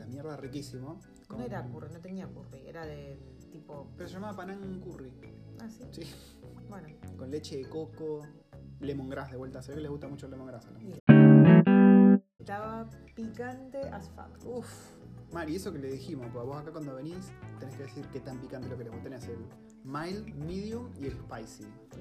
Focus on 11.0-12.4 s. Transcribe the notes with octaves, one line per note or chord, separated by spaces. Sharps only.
D3 A3 C#4 D#4 G4
E3 F#3 A3
G3 B3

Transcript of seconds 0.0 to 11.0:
la mierda, riquísimo. No era curry, no tenía curry, era de tipo. Pero se llamaba panán curry. Ah, sí. Sí. Bueno, Con leche de coco, lemongrass de vuelta. Se ve que les gusta mucho el lemongrass a los y muchachos.